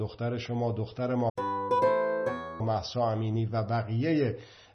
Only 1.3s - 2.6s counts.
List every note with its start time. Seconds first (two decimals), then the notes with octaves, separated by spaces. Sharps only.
1.37 G2 B4
1.71 B4
1.82 E3 A3 C5
2.26 E2 C#5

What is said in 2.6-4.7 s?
محسا امینی و بقیه